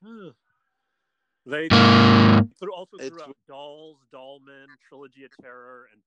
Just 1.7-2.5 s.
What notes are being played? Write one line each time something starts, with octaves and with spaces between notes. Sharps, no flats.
G#2 A#3